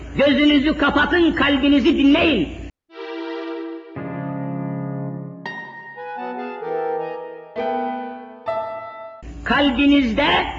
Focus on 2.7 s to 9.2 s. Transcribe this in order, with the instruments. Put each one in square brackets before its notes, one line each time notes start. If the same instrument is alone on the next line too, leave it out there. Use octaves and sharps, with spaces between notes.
[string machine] E4 G4 A#4
[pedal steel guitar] C#3 F3 G#3 D4
[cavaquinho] A#5
[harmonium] B4 G#5
F#3 B3 F#5 A5
G#4 F5 A5
E3 G4 A4 A#4
D#5 G#5 A#5
[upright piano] A3 B3 G5
E5 A5